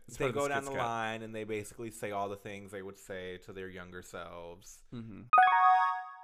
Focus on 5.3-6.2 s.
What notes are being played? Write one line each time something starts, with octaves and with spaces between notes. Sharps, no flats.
F#5 A#5 C#6 D#6 G#6